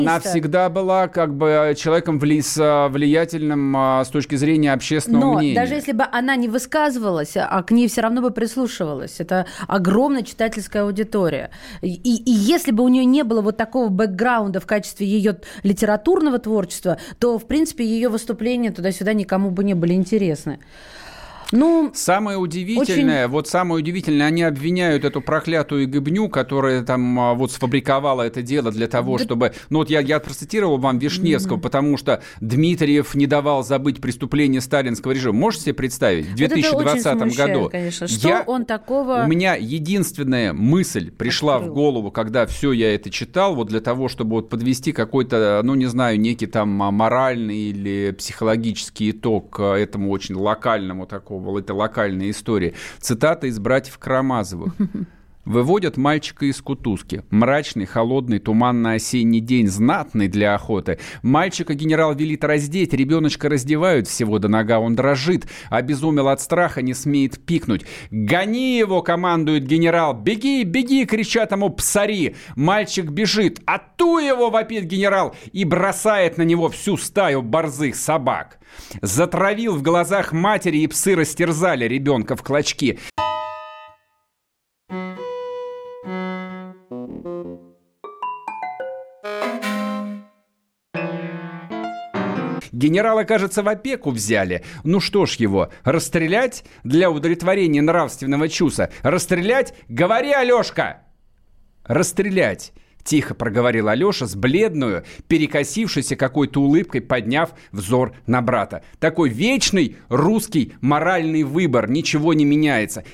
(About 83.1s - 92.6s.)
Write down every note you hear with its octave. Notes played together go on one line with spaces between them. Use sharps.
D#5 A5 B5
F#3
B4
F#3
B2
D#1
F3
F2
G#4
B5
A5
F#5
C5
G#3
A#3 B3 C5 E5
G#3 C4
E3 F3 C#5 D5 D#7 E7
A3 E4 F5
F5
G#2 B2 F#3 G3 D4 D#4
D#3 F3 B3 C4